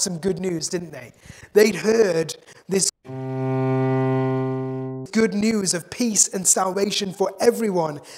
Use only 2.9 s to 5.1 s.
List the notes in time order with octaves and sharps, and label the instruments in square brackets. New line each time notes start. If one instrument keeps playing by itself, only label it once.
[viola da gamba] C3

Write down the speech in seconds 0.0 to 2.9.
some good news, didn't they? They'd heard this